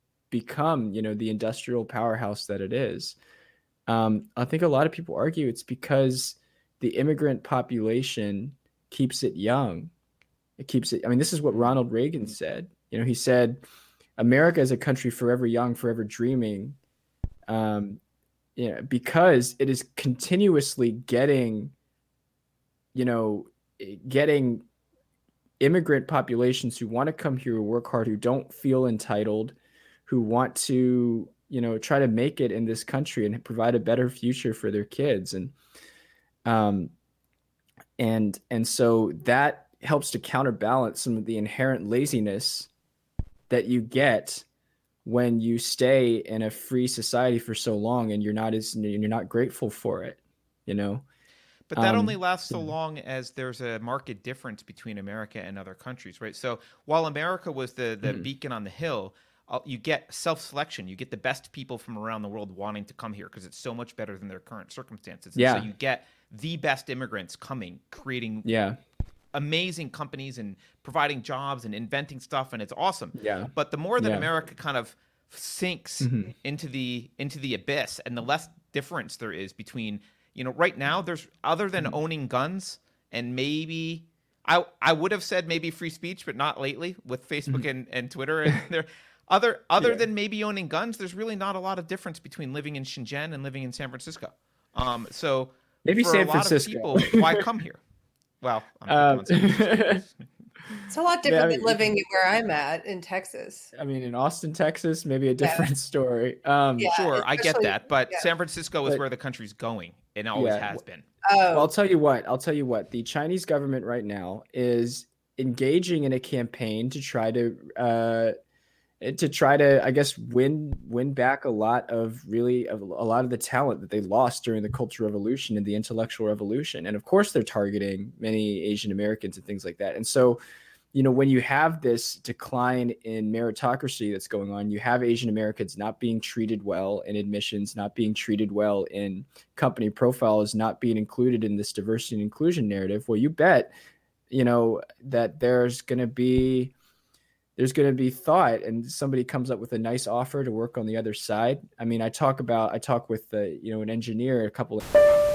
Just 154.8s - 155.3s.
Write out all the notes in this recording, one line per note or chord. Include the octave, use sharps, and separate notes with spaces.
D5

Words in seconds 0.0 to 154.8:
become, you know, the industrial powerhouse that it is? Um, I think a lot of people argue it's because the immigrant population keeps it young. It keeps it. I mean, this is what Ronald Reagan said. You know, he said, "America is a country forever young, forever dreaming." Um, you know, because it is continuously getting, you know, getting immigrant populations who want to come here, who work hard, who don't feel entitled, who want to, you know, try to make it in this country and provide a better future for their kids. And, um, and, and so that helps to counterbalance some of the inherent laziness that you get when you stay in a free society for so long and you're not as you're not grateful for it you know But that Um, only lasts so long as there's a market difference between America and other countries, right? So while America was the the beacon on the hill, uh, you get self selection. You get the best people from around the world wanting to come here because it's so much better than their current circumstances. And Yeah. So you get the best immigrants coming, creating yeah amazing companies and providing jobs and inventing stuff, and it's awesome. Yeah. But the more that Yeah. America kind of sinks mm-hmm. into the into the abyss, and the less difference there is between you know right now there's other than mm-hmm. owning guns and maybe I I would have said maybe free speech, but not lately with Facebook mm-hmm. and, and Twitter and there. Other other Yeah. than maybe owning guns, there's really not a lot of difference between living in Shenzhen and living in San Francisco. Um, so Maybe San a lot Francisco. of people, why come here? Well, I'm Um, picking on San Francisco. It's a lot different I mean- than living where I'm at in Texas. I mean, in Austin, Texas, maybe a different story. Um, Yeah. Sure, I get that, but yeah. San Francisco is But- where the country's going and always Yeah. has been. Oh, Well, I'll tell you what. I'll tell you what. The Chinese government right now is engaging in a campaign to try to uh, to try to, I guess, win win back a lot of really a, a lot of the talent that they lost during the Cultural Revolution and the Intellectual Revolution. And of course, they're targeting many Asian Americans and things like that. And so, you know, when you have this decline in meritocracy that's going on, you have Asian Americans not being treated well in admissions, not being treated well in company profiles, not being included in this diversity and inclusion narrative. Well, you bet, you know, that there's going to be there's going to be thought and somebody comes up with a nice offer to work on the other side. I mean i talk about i talk with the you know an engineer a couple